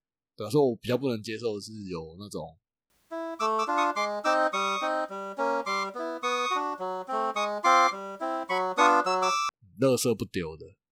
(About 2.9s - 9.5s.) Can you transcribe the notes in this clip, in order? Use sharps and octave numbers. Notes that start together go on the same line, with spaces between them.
E4
A3 D6 E6
D6 E6
D4 F4
C#6 D#6
G#3 C6 D6
C4 D#4 D6 E6
G3 C#6 D#6
C4 D#4
G3
A#3 C#4
G3 C6 D6
B3 E4
B3 C#6 D#6
D4 F#4
F#3
A3 C4
G#3 C#6 D#6
C4 F4 C6 D6
G3
C4 E4
F#3 B5 C#6
B3 D4 F4 C#6 D#6
F#3 E6
D6 E6